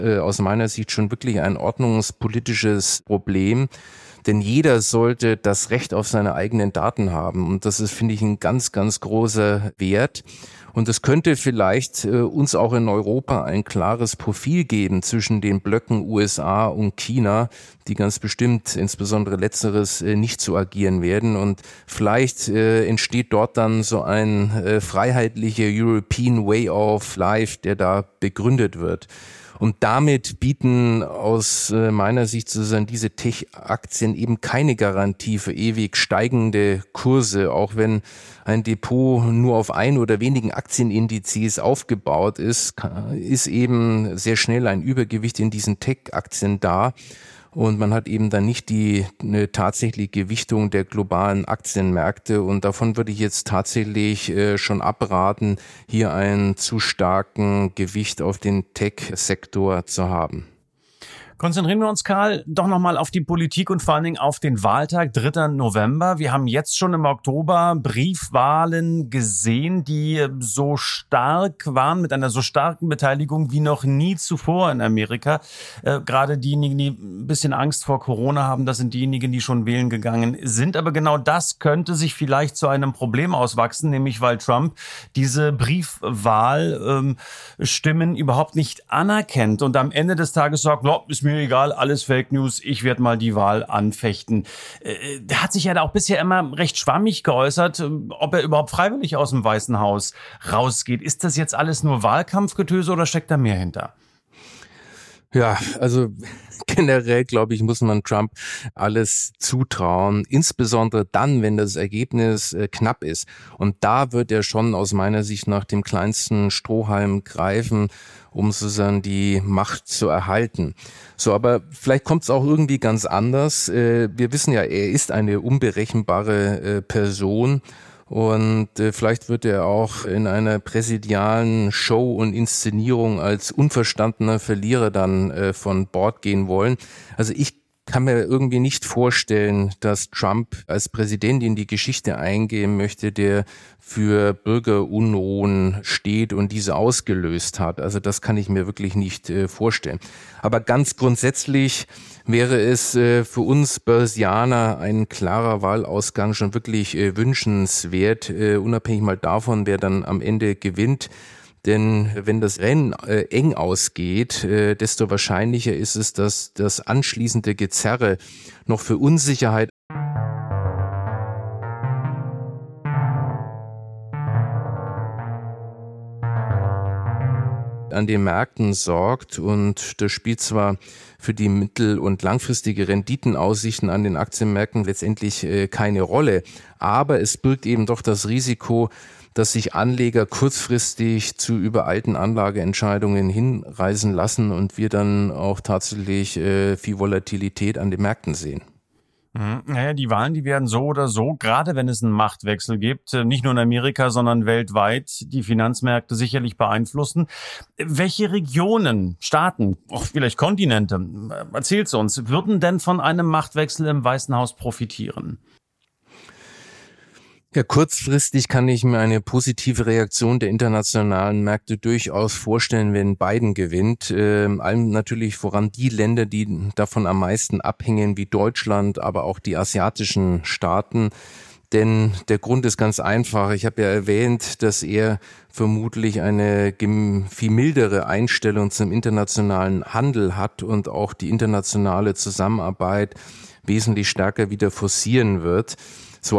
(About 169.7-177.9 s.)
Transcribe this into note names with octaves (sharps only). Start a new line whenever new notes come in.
D#3
D3
A2
A2
G2
F#2
G2
G2
A2
A#2
C3
D#3
D3
C3
A#2
G2
A2
D3
A2
A#2
G2
F#2
G2
G2
A2
A#2
A#2
A2
G2
G2
G2
A#2
C3
A#2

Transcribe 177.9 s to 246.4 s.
an den Märkten sorgt. Und das spielt zwar für die mittel- und langfristige Renditenaussichten an den Aktienmärkten letztendlich äh, keine Rolle. Aber es birgt eben doch das Risiko, dass sich Anleger kurzfristig zu übereilten Anlageentscheidungen hinreisen lassen und wir dann auch tatsächlich äh, viel Volatilität an den Märkten sehen. Mhm. Naja, die Wahlen, die werden so oder so, gerade wenn es einen Machtwechsel gibt, äh, nicht nur in Amerika, sondern weltweit, die Finanzmärkte sicherlich beeinflussen. Welche Regionen, Staaten, auch vielleicht Kontinente, äh, erzählt's uns, würden denn von einem Machtwechsel im Weißen Haus profitieren? Ja, kurzfristig kann ich mir eine positive Reaktion der internationalen Märkte durchaus vorstellen, wenn Biden gewinnt. Ähm, allem natürlich voran die Länder, die davon am meisten abhängen, wie Deutschland, aber auch die asiatischen Staaten. Denn der Grund ist ganz einfach. Ich habe ja erwähnt, dass er vermutlich eine viel mildere Einstellung zum internationalen Handel hat und auch die internationale Zusammenarbeit wesentlich stärker wieder forcieren wird. So,